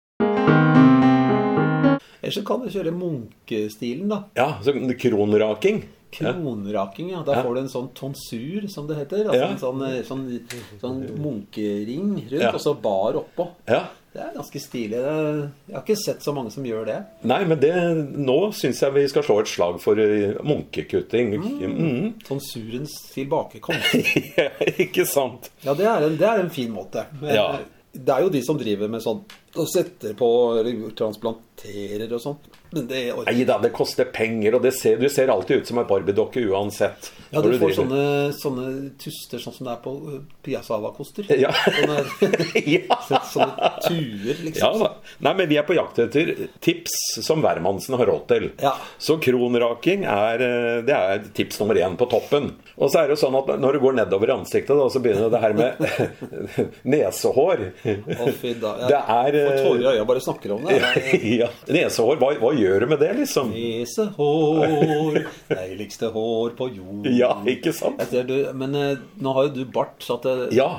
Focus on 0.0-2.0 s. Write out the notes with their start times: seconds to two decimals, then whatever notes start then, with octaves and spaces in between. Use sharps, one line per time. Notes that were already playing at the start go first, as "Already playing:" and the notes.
0.20 G#3 A#3
0.37 C4
0.47 D#3 B3
0.75 C3 C4
1.02 C3 C4
1.29 G#3
1.57 D#3
1.83 C#4